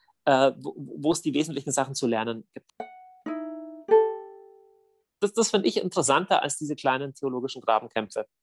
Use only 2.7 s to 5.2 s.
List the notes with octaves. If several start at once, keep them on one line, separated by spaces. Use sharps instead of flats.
F#5
D#4 E4
G4 A4